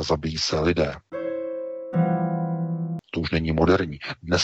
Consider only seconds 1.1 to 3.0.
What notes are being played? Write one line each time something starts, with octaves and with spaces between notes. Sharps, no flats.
E4 C5 C#5
E3 F3 G3 B3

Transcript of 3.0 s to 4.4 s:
To už není moderní. Dnes